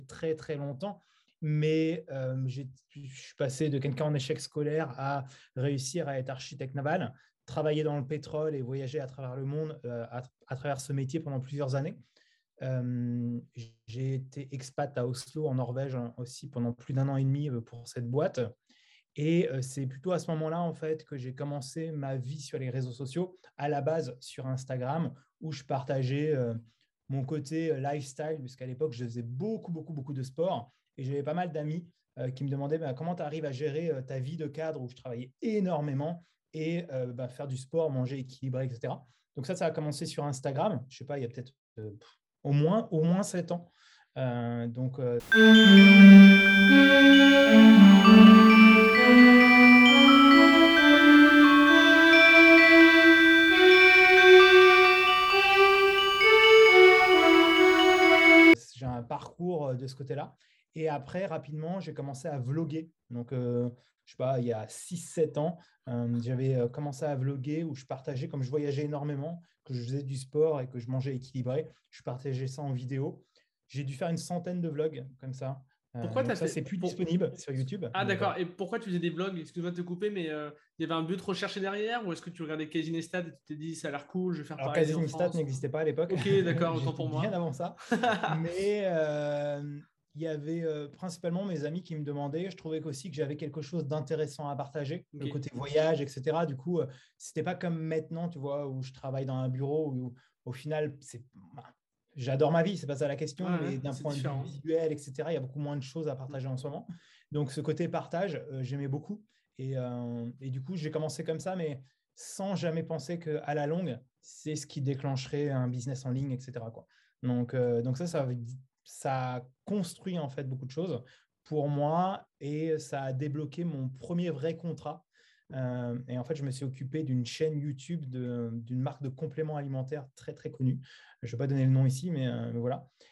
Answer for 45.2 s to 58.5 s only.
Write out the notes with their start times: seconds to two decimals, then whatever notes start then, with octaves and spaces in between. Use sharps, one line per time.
45.32 A3 G6
45.55 G7
45.63 G3
45.77 D7
45.93 G3
46.00 G6
46.23 D7
46.46 G6
46.68 C#4 G6
46.91 G6
47.13 C#4 F#7
47.36 F#7
47.44 A3
47.59 F#7
47.74 G3
47.82 F#7
48.04 A3 D6
48.27 F#7
48.50 D7
48.72 F#7
48.95 B3 B6
49.18 B6
49.40 D7
49.63 D7
49.86 C#4 G7
50.08 E6
50.31 E4 B6
50.53 G7
50.76 D4 G6
50.99 G6
51.21 G6
51.44 C#6
51.67 E4 G6
51.90 G6
52.13 D7
52.35 D7
52.58 B6
52.81 G6
53.03 G6
53.26 G6
53.48 F#4 G6
53.71 D7
53.94 D7
54.17 G6
54.39 D6
54.62 D7
54.84 D6
55.07 F#7
55.30 G4 D6
55.52 D7
55.75 D6
55.98 F#7
56.21 A4 C#7
56.44 F#7
56.66 F#4 C#7
56.89 F#7
57.12 E4 F#7
57.34 C#7
57.57 F#4 F#7
57.79 F#7
58.02 E4 C#7
58.25 C#7